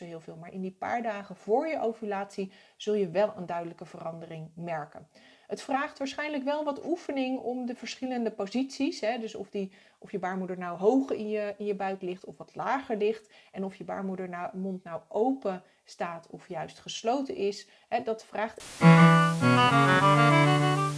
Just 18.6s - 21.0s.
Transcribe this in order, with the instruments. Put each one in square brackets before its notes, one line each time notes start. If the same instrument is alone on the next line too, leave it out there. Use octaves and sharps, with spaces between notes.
[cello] E3 [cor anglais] C#4
[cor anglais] D4
[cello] B2 [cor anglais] C#4
[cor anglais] B3
[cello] C#3 [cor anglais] A#3
[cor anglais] F#3
[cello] D3 [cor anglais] G3
[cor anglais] A#3
E4
F#4
F#4
G4